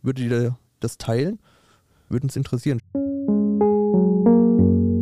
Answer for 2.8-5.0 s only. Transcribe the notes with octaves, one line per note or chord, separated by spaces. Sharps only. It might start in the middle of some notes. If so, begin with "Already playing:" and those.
C#4
G#3
G#4
F#3
A#3
F#2